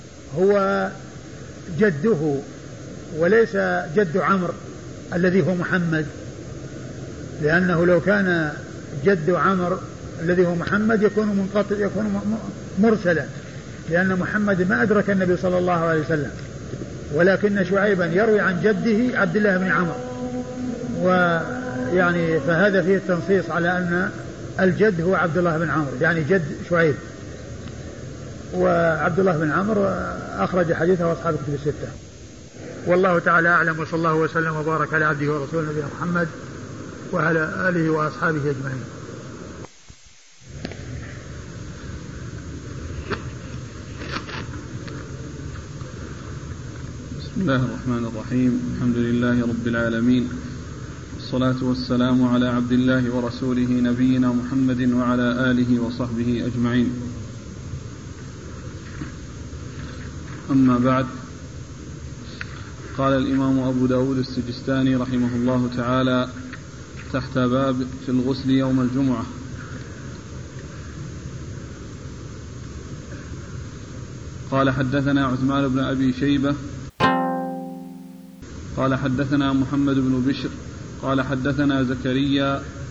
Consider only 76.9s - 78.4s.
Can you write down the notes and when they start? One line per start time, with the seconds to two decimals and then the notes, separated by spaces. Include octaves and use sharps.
77.00 F3 G3 C4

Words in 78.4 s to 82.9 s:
قال حدثنا محمد بن بشر قال حدثنا زكريا